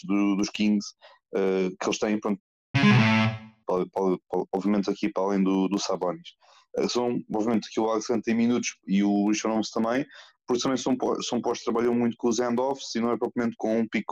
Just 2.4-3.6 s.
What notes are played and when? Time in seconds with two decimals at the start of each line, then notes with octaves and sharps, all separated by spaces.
2.75 C#3
2.83 G#3
2.91 B2
2.99 A2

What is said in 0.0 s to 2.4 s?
do, dos Kings, uh, que eles têm, pronto,